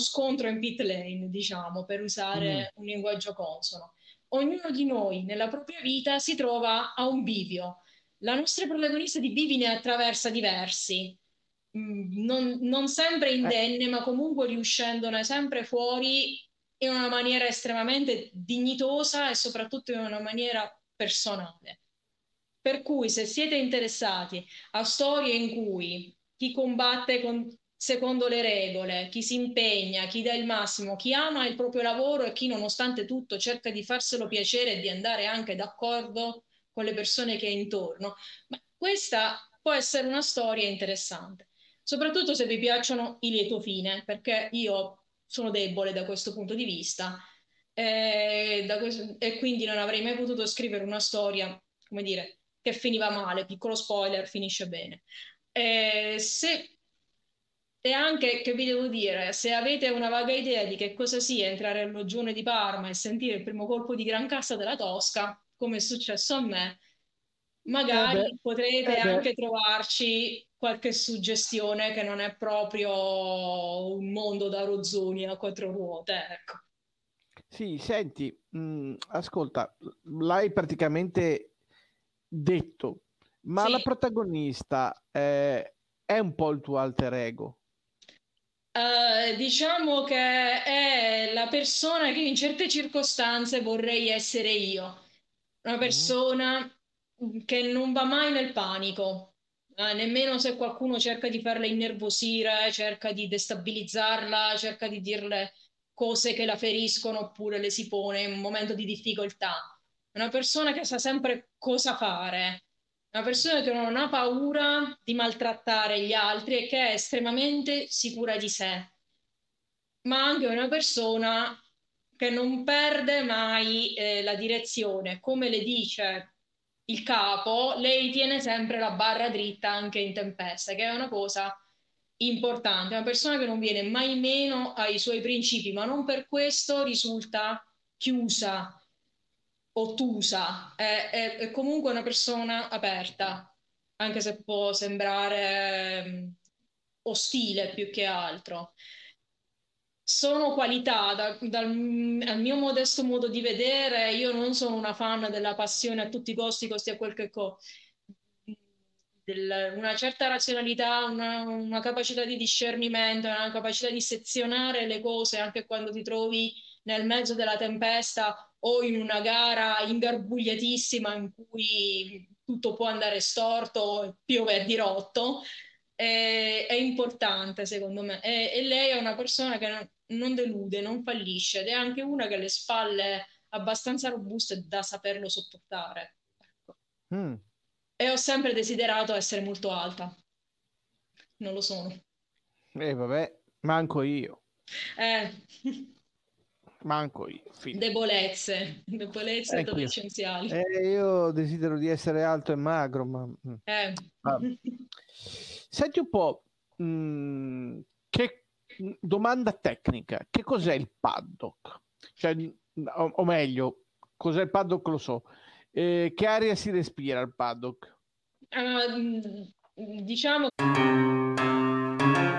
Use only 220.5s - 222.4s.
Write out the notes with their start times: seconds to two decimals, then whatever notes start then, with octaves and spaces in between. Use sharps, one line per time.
220.59 C#3
220.75 C3
221.37 C3
222.00 C#3
222.15 F3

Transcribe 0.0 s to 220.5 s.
scontro in pit lane, diciamo, per usare un linguaggio consono. Ognuno di noi nella propria vita si trova a un bivio. La nostra protagonista di bivi ne attraversa diversi, Mm, non, non sempre indenne, ma comunque riuscendone sempre fuori in una maniera estremamente dignitosa e soprattutto in una maniera personale. Per cui se siete interessati a storie in cui chi combatte con- secondo le regole, chi si impegna, chi dà il massimo, chi ama il proprio lavoro e chi nonostante tutto cerca di farselo piacere e di andare anche d'accordo con le persone che è intorno. Ma questa può essere una storia interessante, soprattutto se vi piacciono i lieto fine, perché io sono debole da questo punto di vista e, questo, e quindi non avrei mai potuto scrivere una storia, come dire, che finiva male, piccolo spoiler, finisce bene. E se e anche, che vi devo dire, se avete una vaga idea di che cosa sia entrare al Loggione di Parma e sentire il primo colpo di Gran Cassa della Tosca, come è successo a me, magari eh potrete eh anche trovarci qualche suggestione che non è proprio un mondo da rozzoni a quattro ruote, ecco. Sì, senti, mh, mm, ascolta, l'hai praticamente detto, ma Sì. la protagonista eh, è un po' il tuo alter ego. Eh, diciamo che è la persona che in certe circostanze vorrei essere io, una Mm. persona che non va mai nel panico, eh, nemmeno se qualcuno cerca di farla innervosire, cerca di destabilizzarla, cerca di dirle cose che la feriscono oppure le si pone in un momento di difficoltà. Una persona che sa sempre cosa fare, una persona che non ha paura di maltrattare gli altri e che è estremamente sicura di sé, ma anche una persona che non perde mai eh, la direzione. Come le dice il capo, lei tiene sempre la barra dritta anche in tempesta, che è una cosa importante. Una persona che non viene mai meno ai suoi principi, ma non per questo risulta chiusa ottusa, è, è- è comunque una persona aperta, anche se può sembrare ehm, ostile più che altro. Sono qualità, da- dal al mio modesto modo di vedere, io non sono una fan della passione a tutti i costi, costi a quel che co. del- una certa razionalità, una, una capacità di discernimento, una capacità di sezionare le cose anche quando ti trovi nel mezzo della tempesta o in una gara ingarbugliatissima in cui tutto può andare storto, piove a dirotto, è, è importante secondo me. E, e lei è una persona che non, non delude, non fallisce ed è anche una che ha le spalle abbastanza robuste da saperlo sopportare. Ecco. Mm. E ho sempre desiderato essere molto alta. Non lo sono. E vabbè, manco io, Eh, manco io. fine. debolezze, debolezze Ecco io. adolescenziali. Eh, io desidero di essere alto e magro, ma... mm. Eh. Ah. Senti un po', mm, che domanda tecnica, che cos'è il paddock? Cioè, o, o meglio, cos'è il paddock lo so. Eh, che aria si respira al paddock? Mh, diciamo